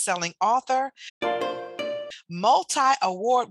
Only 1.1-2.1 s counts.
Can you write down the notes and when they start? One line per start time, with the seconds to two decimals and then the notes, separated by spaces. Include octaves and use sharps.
1.22 F4 A#4 D5 F5 A5 C6
1.41 C5
1.79 D5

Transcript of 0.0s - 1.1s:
selling author,